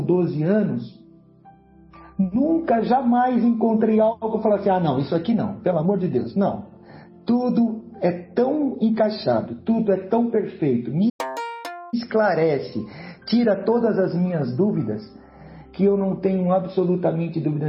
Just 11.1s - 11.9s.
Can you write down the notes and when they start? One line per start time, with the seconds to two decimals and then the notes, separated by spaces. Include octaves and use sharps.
11.20 C3
11.37 A#4
11.65 F4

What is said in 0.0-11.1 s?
12 anos, nunca, jamais encontrei algo que falasse, ah não, isso aqui não, pelo amor de Deus, não. Tudo é tão encaixado, tudo é tão perfeito, me